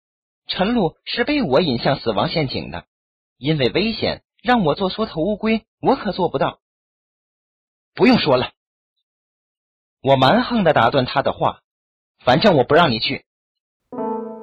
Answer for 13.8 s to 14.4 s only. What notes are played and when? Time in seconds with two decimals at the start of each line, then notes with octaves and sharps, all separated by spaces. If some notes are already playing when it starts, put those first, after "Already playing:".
13.92 B3
13.95 A#4
13.98 A3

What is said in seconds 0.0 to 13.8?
陈露是被我引向死亡陷阱的，因为危险让我做缩头乌龟，我可做不到。不用说了，我蛮横的打断他的话，反正我不让你去，